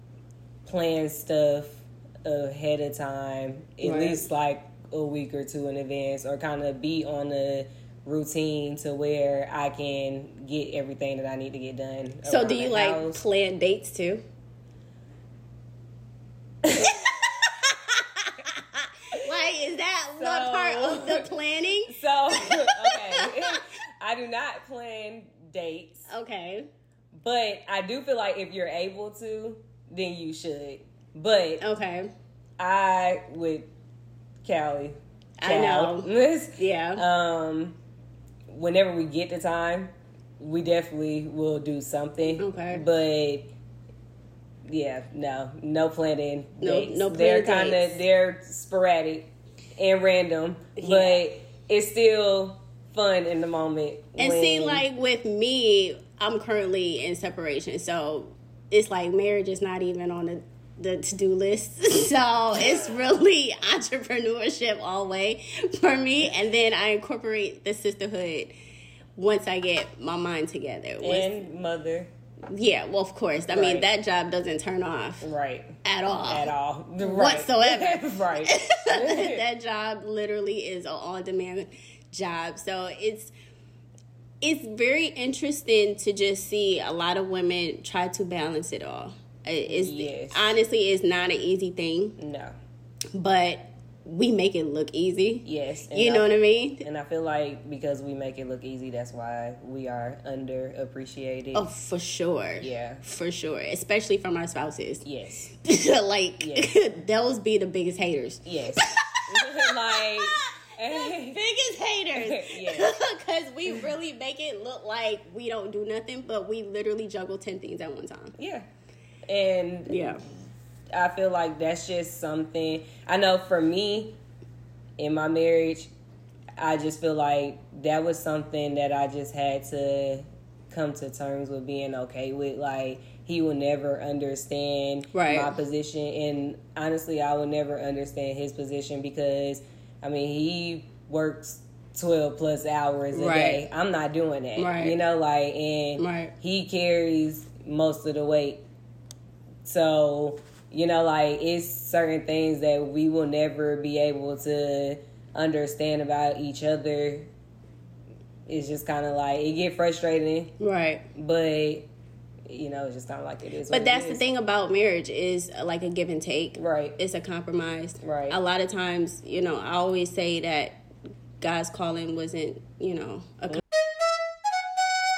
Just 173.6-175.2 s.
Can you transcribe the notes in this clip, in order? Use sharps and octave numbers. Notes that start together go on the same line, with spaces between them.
D#5
E5
G#5
F#5
F#5